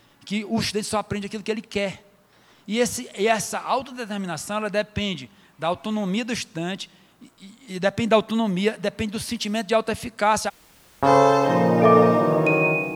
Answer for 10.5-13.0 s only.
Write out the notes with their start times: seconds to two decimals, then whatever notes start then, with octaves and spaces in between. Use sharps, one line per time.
11.03 C#3 A4 C5
11.47 A#2 F3 D#4
11.82 A4 E5 D6
12.17 D#3 E3 F#3
12.47 D#7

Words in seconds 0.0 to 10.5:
que o estudante só aprende aquilo que ele quer. E, esse, e essa autodeterminação ela depende da autonomia do estudante e, e, depende da autonomia, depende do sentimento de autoeficácia.